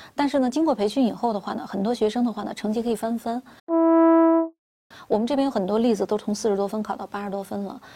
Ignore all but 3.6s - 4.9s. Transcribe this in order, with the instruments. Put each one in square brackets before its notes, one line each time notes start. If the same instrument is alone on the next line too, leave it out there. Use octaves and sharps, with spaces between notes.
[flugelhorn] E4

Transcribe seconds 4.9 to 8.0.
我们这边有很多例子都从四十多分考到八十多分了。